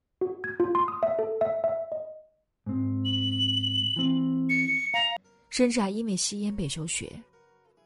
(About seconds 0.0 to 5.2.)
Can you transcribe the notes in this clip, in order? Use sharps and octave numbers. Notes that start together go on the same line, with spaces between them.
F#4
G#6
F4
C6
D#6
E5
A4
E5
E5
D#5
G#2 C4
F#7
E3 C4
C#7
F5 A#5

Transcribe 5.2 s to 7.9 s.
甚至还因为吸烟被休学。